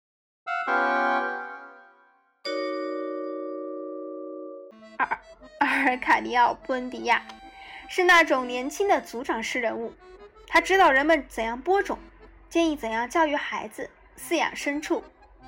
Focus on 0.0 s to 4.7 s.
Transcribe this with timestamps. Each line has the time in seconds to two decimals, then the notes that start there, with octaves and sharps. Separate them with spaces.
0.47 F5 F#5 E6
0.67 B3 C#4 F4 G4 G5 C#6
2.44 D#4 F#4 A#4 C#5 D5 D6